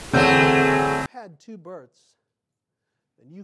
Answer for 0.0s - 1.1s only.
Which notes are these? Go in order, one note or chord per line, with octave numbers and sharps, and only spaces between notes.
D3 E3 F#3 A3 C4 G#4 G6